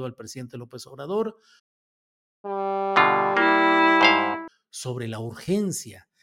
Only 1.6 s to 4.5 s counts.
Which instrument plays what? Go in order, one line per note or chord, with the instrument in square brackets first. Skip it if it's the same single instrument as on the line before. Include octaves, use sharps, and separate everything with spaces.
[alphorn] G3
[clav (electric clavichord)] B2 D3 F4
[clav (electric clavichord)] A#3 [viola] E4
[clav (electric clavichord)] G#2 C5 F5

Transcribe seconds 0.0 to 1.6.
al presidente López Obrador